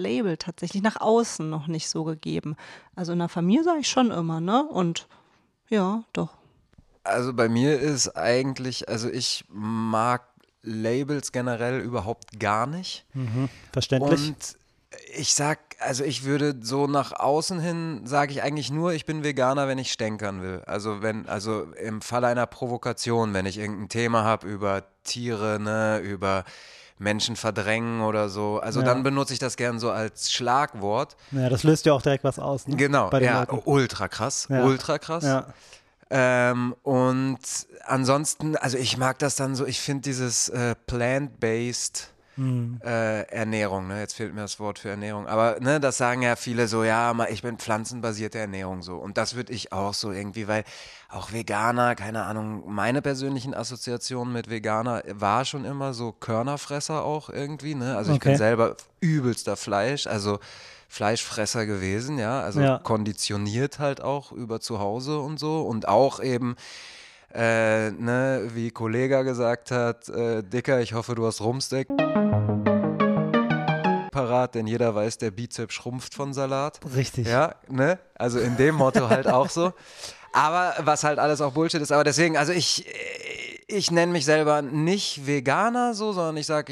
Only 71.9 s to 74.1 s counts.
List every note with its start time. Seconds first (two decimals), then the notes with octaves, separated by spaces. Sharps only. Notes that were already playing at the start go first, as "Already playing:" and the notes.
Already playing: C#4
71.99 D#3 D#5
72.15 G#3
72.32 G#2
72.49 G#2
72.66 G#3 D5
72.83 D#3
73.00 G#3 C#5
73.17 D#3
73.34 A#3 D5
73.50 D#3 F#5
73.68 D#3 G5
73.84 F#3 G#5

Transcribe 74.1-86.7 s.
parat, denn jeder weiß, der Bizeps schrumpft von Salat. Richtig. Ja, ne? Also in dem Motto halt auch so. Aber was halt alles auch Bullshit ist. Aber deswegen, also ich, äh, ich nenne mich selber nicht Veganer so, sondern ich sage,